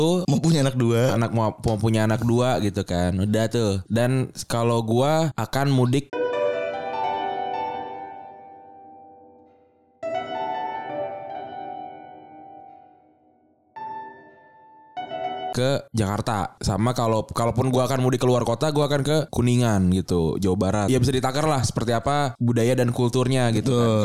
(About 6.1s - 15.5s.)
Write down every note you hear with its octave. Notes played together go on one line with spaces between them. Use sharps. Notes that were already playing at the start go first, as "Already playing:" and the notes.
B4
D5
E5
G5
A5
F#5
G5
A5
A5
G5
E5
F#5
A5
A5
G5
D5
E5
G5
F#5
A5
F#5
E5
F#5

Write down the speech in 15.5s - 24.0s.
ke Jakarta sama kalau kalaupun gua akan mudik keluar kota gua akan ke Kuningan gitu Jawa Barat ya bisa ditakar lah seperti apa budaya dan kulturnya gitu kan.